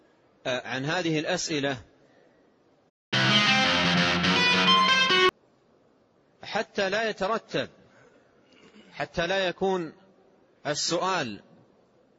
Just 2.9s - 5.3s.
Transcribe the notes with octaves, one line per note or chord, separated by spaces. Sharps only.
C2
G#3
C4
F2
F2
F2
F#2
B4
F#2
C6
C5
F#4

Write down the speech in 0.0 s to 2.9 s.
عن هذه الأسئلة